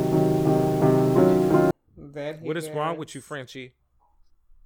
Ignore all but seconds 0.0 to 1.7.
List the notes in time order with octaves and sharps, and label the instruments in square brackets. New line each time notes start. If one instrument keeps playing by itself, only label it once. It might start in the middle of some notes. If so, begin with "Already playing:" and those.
Already playing: [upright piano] C3 D#3 F#3
C3 D#3 F#3
C3 D#3 F#3
C3 D#3 F#3
D#3 F#3 C#4 F4
D#3 F#3 C#4 F4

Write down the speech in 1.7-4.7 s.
That he What is wrong with you, Frenchie?